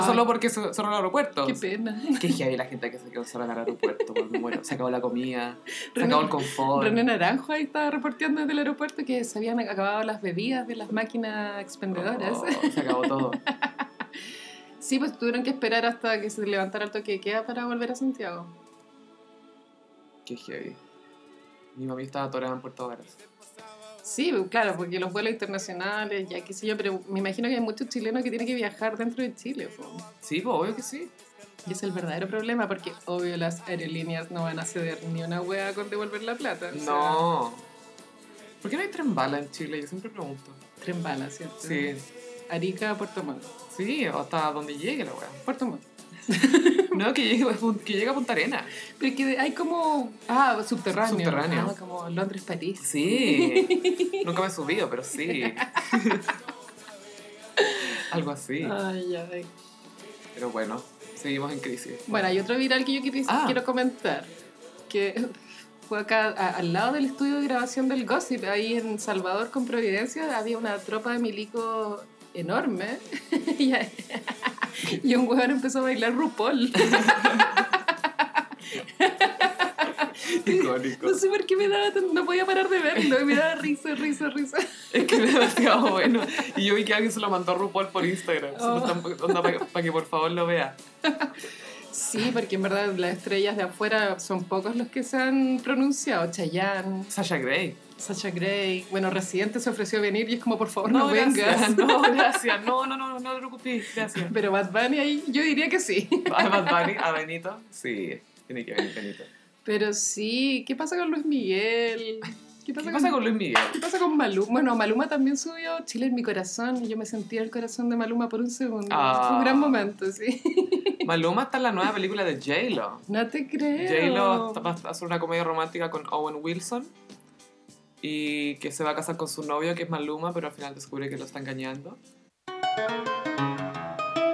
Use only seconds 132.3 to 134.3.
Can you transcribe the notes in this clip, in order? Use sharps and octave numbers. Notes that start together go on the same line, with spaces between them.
F#4
F#5
A3
A#3
C5
D#4
C#3
F#2
E2
D#5
E4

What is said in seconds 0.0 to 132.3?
solo porque se cerró el aeropuerto. Qué pena. Qué heavy la gente que se quedó sola en el aeropuerto. muero. Se acabó la comida, se René- acabó el confort. René Naranjo ahí estaba reporteando desde el aeropuerto que se habían acabado las bebidas de las máquinas expendedoras. Oh, se acabó todo. Sí, pues tuvieron que esperar hasta que se levantara el toque de queda para volver a Santiago. Qué heavy. Mi mami estaba atorada en Puerto Varas. Sí, pues, claro, porque los vuelos internacionales, ya qué sé yo, pero me imagino que hay muchos chilenos que tienen que viajar dentro de Chile. po. Sí, pues obvio que sí. Y es el verdadero problema, porque obvio las aerolíneas no van a ceder ni una hueá con devolver la plata. o sea, No. ¿Por qué no hay tren bala en Chile? Yo siempre pregunto. Tren bala, ¿cierto? Sí. Arica, Puerto Montt. Sí, hasta donde llegue la weá. Puerto Montt. No, que llegue, que llegue a Punta Arena. Pero es que hay como... Ah, subterráneo. Subterráneo. Ah, como Londres-París. Sí. Nunca me he subido, pero sí. Algo así. Ay, ay. Pero bueno, seguimos en crisis. Bueno, hay otro viral que yo quiero, Ah. quiero comentar. Que fue acá a- al lado del estudio de grabación del Gossip, ahí en Salvador con Providencia, había una tropa de milicos enorme. y, un huevón empezó a bailar RuPaul. Icónico. No sé por qué me daba no podía parar de verlo, y me daba risa, risa, risa. Es que es demasiado bueno. Y yo vi que alguien se lo mandó a RuPaul por Instagram. Oh. Para que por favor lo vea. Sí, porque en verdad las estrellas de afuera son pocos los que se han pronunciado. Chayanne, Sasha Grey. Sasha Grey. Bueno, Residente se ofreció a venir y es como, por favor, no, vengas. gracias, no, gracias. No, no, no, no te preocupes, gracias. Pero Bad Bunny ahí, yo diría que sí. A Bad Bunny, a Benito, sí, tiene que venir Benito. Pero sí, ¿qué pasa con Luis Miguel? ¿Qué pasa, con, Luis Miguel? ¿Qué pasa con Maluma? Bueno, Maluma también subió Chile en mi corazón y yo me sentía el corazón de Maluma por un segundo. Fue un gran momento, sí. Maluma está en la nueva película de J-Lo. No te creo. J-Lo va a hacer una comedia romántica con Owen Wilson y que se va a casar con su novio que es Maluma, pero al final descubre que lo está engañando